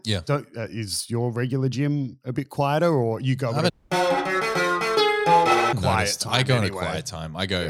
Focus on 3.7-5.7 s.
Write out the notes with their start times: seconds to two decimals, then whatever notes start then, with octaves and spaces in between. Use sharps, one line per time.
3.91 F3
4.10 F2
4.25 F#3
4.41 A3
4.55 F3
4.81 A3
4.97 G#4
5.26 E3
5.46 A2